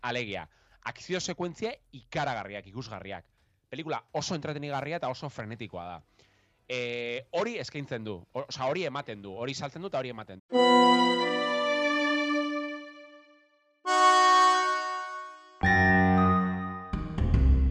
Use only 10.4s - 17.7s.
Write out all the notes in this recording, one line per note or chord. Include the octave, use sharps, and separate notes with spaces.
F3 B3 B5
D4 D5
D#4 F#4 C#6
F#2 G5 A6 A#6
D#6
D#3
D1
C2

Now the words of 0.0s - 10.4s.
Alegia, akzio sekuentzia ikaragarriak, ikusgarriak. Pelikula oso entretenigarria eta oso frenetikoa da. E, hori eskaintzen du, o- osea, hori ematen du, hori saltzen du eta hori ematen